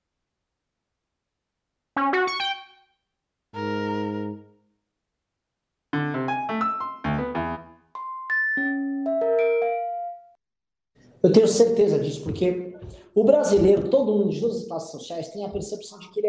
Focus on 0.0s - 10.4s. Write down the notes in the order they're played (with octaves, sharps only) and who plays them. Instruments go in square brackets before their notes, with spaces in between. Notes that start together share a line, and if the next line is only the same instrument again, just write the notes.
[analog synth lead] C#4
F#4
C#6
G5
[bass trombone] G#2 [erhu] A#4
[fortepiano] D3
C3
G#5
A3
E6
C6
D2
B3
E2
[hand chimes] C6
A6
C#4
E5
A#4
D7
F5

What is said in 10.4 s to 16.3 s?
Eu tenho certeza disso, porque o brasileiro, todo mundo de todas as classes sociais, tem a percepção de que ele